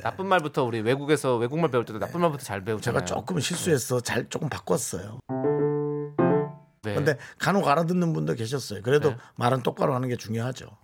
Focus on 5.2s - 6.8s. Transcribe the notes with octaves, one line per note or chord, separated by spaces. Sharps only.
C3
D3
D3
C3 F3
D3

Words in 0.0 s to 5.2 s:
나쁜 말부터 우리 외국에서 외국말 배울 때도 나쁜 말부터 잘 배우잖아요. 제가 조금 실수해서 잘 조금 바꿨어요.